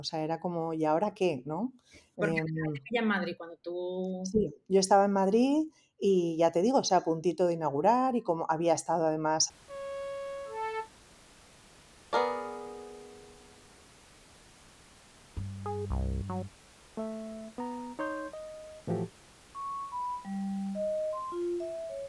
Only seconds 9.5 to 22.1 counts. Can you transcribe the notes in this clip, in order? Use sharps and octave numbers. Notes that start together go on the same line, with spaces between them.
C#5
A4
B3 G#4 A#4 D5
G2
G#4
C2
F#3
A3 E5
B3 A#5
D#4 C#5 C6 G6
D#5
A2 E3 F3 F#4 G4 A4
C#6
B5
G3
D#5
C6
F4
E5
C#5